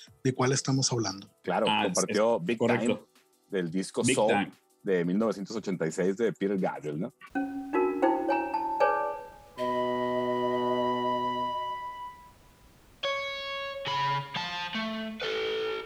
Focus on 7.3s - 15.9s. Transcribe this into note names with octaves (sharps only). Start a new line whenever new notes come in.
C#4
D4 D#4 F#4 A#4
D#4 E4 C5 G5
C#5 G#5 A#5
A5
G#4 B4 C#5 D5 G#5 A5
B2 D#5 B5
C#5
C#3 B5
F3 A5
A3
A4 B4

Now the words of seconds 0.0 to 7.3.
de cuál estamos hablando. Claro, ah, compartió Big Time del disco Soul de 1986 de Peter Gabriel, ¿no?